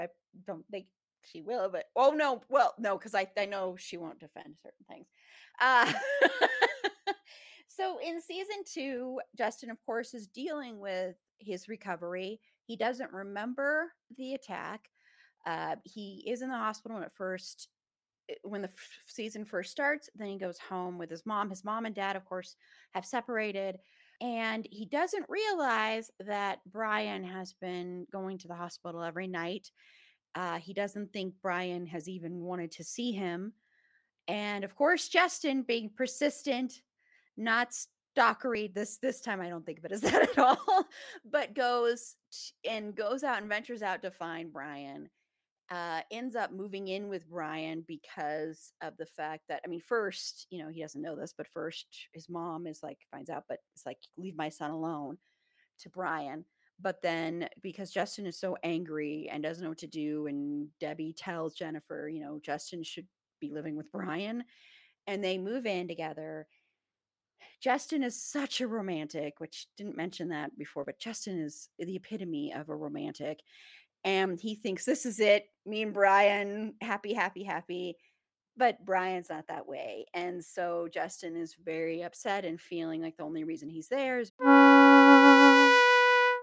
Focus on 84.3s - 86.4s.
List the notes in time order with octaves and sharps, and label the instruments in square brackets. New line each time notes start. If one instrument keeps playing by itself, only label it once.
[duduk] C#4 [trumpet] B4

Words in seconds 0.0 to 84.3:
I don't think she will, but oh no, well, no, because I, I know she won't defend certain things. Uh, so in season two, Justin, of course, is dealing with his recovery. He doesn't remember the attack. Uh, he is in the hospital when it first eh, when the f- season first starts. Then he goes home with his mom. His mom and dad, of course, have separated. And he doesn't realize that Brian has been going to the hospital every night. Uh, he doesn't think Brian has even wanted to see him. And of course, Justin being persistent, not stalkery this this time I don't think of it as that at all, but goes and goes out and ventures out to find Brian. Uh, ends up moving in with Brian because of the fact that I mean, first, you know, he doesn't know this, but first his mom is like finds out, but it's like leave my son alone to Brian. But then because Justin is so angry and doesn't know what to do, and Debbie tells Jennifer, you know, Justin should be living with Brian, and they move in together Justin is such a romantic, which didn't mention that before, but Justin is the epitome of a romantic. And he thinks this is it. Me and Brian, happy, happy, happy. But Brian's not that way. And so Justin is very upset and feeling like the only reason he's there is